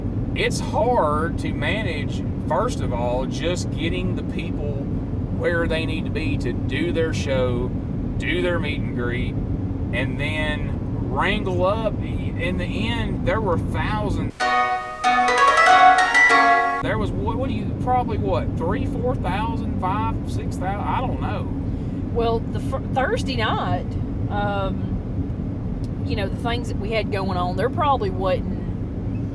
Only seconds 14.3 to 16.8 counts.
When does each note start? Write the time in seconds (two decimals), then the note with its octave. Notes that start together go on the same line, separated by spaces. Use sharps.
14.40 B3 F#4 D#5
15.04 B3 F#4
15.28 B4
15.38 C#5
15.48 D#5
15.57 E5
15.66 A#3 C#4 F#4 F#5
15.98 A#5
16.14 B5
16.29 A#3 C#4 F#4 C#6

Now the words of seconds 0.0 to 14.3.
it's hard to manage, first of all, just getting the people where they need to be to do their show, do their meet and greet, and then wrangle up. In the end, there were thousands.